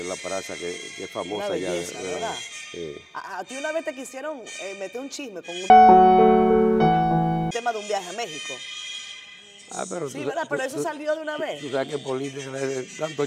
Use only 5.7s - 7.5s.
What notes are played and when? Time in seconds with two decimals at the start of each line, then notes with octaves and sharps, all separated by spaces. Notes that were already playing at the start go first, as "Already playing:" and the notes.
Already playing: A3 F#5
5.89 F#3
6.18 A3
6.50 A3
6.80 E3 F#5
7.11 E3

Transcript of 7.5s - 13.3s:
tema de un viaje a México. Ah, pero Sí, tú- ¿verdad? Pero tú- eso salió de una tú- vez. Tú sabes que política le tanto